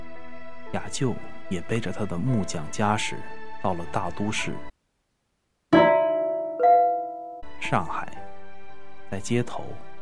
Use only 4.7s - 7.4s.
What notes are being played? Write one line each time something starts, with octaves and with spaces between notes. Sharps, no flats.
E4 F#4 D5 A#5
B4 F5